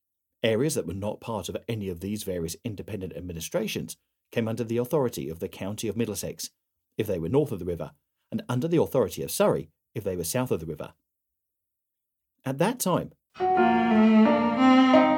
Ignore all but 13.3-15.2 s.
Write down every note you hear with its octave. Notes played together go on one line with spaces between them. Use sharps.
F#4
A#3 F4
A3
A#3 D4
C4
D#4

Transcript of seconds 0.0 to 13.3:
Areas that were not part of any of these various independent administrations came under the authority of the County of Middlesex, if they were north of the river, and under the authority of Surrey, if they were south of the river. At that time,